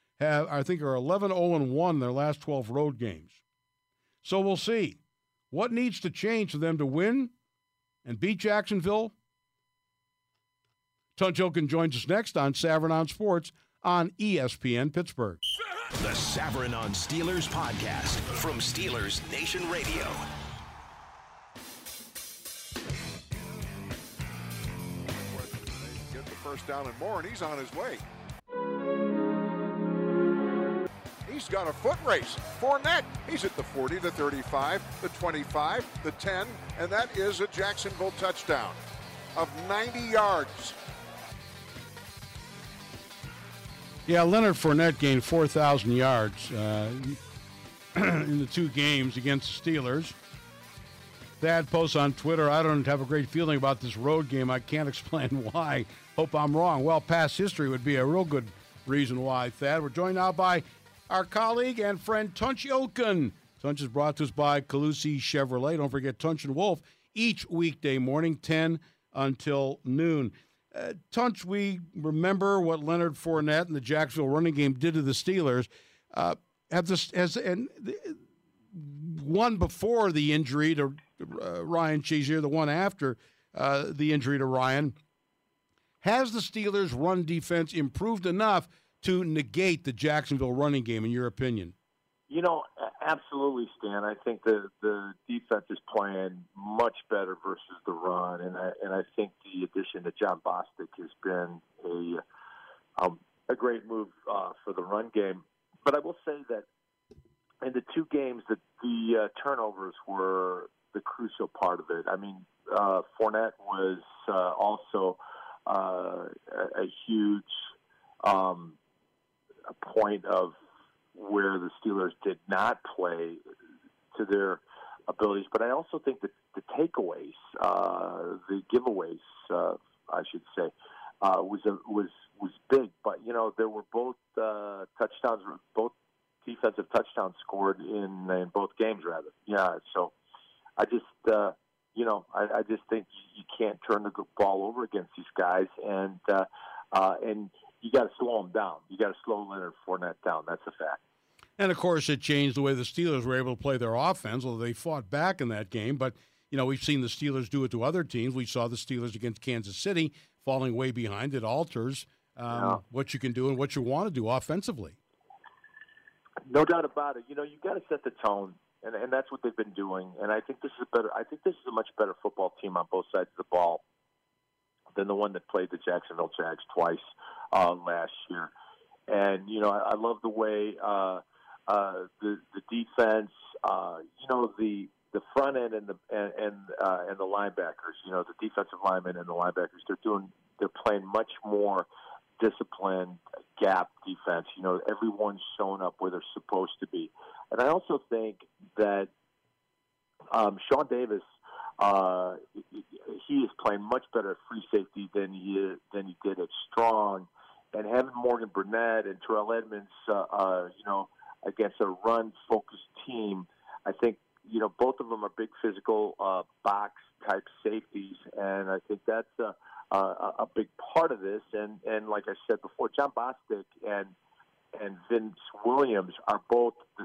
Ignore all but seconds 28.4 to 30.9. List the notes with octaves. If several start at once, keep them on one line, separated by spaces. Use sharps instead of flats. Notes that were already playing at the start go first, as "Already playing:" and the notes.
F3 G#3 C#4 B4
C#5
D#4
F3 G#3 C#4
F4
F#4